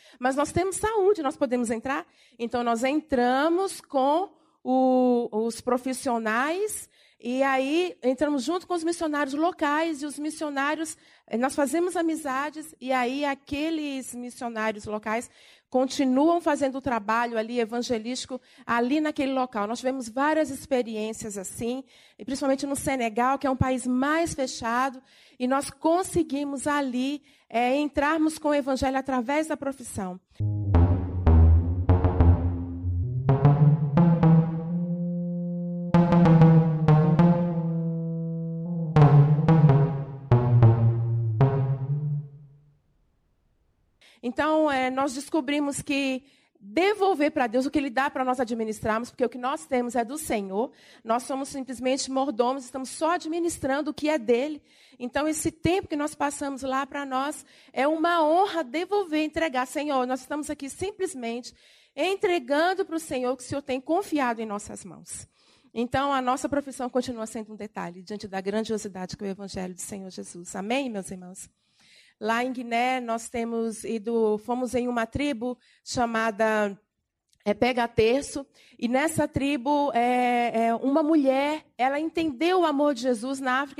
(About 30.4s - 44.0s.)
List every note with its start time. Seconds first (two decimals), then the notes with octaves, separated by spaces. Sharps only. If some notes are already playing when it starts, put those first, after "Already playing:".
Already playing: G#2
30.64 G2
30.74 F2
30.85 F#2
30.91 G2
30.95 F#2
31.26 E2
31.57 F2
31.73 F#2
31.89 F#2
32.04 F#2
32.20 F2
32.82 F#2
32.93 F2
33.03 B2
33.13 C3
33.29 C#3
33.45 D3
33.60 E3
33.76 D3
33.86 C#3
33.97 F3
34.07 E3
34.23 E3
34.70 F3
35.94 F3
36.12 F3
36.25 E3
36.41 E3
36.56 D#3
36.88 D#3
37.03 F3
37.19 F3
37.51 E3
38.65 F3
38.76 E3
38.85 D#3
38.96 D#3
39.01 D3
39.06 C#3
39.17 D3
39.27 D#3
39.37 E3
39.48 E3
39.58 D3
39.69 C#3
40.31 B2
40.47 A#2
40.62 A#2
41.25 A2
41.41 C#3
41.56 C3
41.71 C#3
41.88 D3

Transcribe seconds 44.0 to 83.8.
Então, é, nós descobrimos que devolver para Deus o que Ele dá para nós administrarmos, porque o que nós temos é do Senhor. Nós somos simplesmente mordomos, estamos só administrando o que é dele. Então, esse tempo que nós passamos lá para nós é uma honra devolver, entregar. Senhor, nós estamos aqui simplesmente entregando para o Senhor o que o Senhor tem confiado em nossas mãos. Então, a nossa profissão continua sendo um detalhe diante da grandiosidade que é o Evangelho do Senhor Jesus. Amém, meus irmãos? Lá em Guiné, nós temos ido, fomos em uma tribo chamada é, Pega Terço, e nessa tribo, é, é, uma mulher, ela entendeu o amor de Jesus na África,